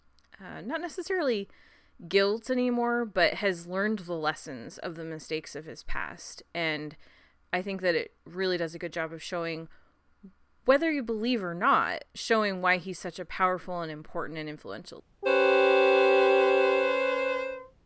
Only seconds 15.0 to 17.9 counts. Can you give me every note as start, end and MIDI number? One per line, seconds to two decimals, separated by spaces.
15.25 17.64 61
15.25 16.95 67
15.25 17.64 71
15.25 17.64 72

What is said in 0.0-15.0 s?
uh, not necessarily guilt anymore, but has learned the lessons of the mistakes of his past. And I think that it really does a good job of showing whether you believe or not, showing why he's such a powerful and important and influential